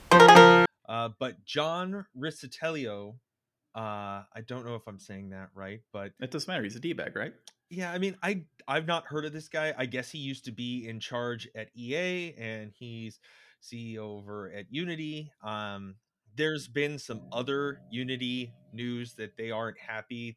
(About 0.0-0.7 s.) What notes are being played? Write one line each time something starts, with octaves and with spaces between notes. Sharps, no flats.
F3 C5
A#4
G#4
F3 A#4